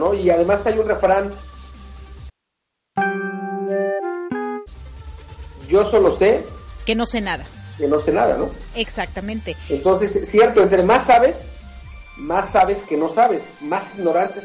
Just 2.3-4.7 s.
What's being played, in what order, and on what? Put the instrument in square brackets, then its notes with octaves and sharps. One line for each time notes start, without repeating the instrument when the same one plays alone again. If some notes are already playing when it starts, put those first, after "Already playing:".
[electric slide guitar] F#3 G3 [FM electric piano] G4 G5
[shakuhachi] D5
F4
[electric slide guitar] B3 G#5 [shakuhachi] G#4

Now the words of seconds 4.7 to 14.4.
yo solo sé... Que no sé nada. Que no sé nada, ¿no? Exactamente. Entonces, cierto, entre más sabes, más sabes que no sabes, más ignorantes